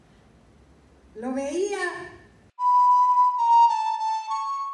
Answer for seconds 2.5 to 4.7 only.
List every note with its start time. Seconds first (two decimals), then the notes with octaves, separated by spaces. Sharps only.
2.59 B5
3.37 A#5
3.68 A5
3.99 A5
4.29 C#6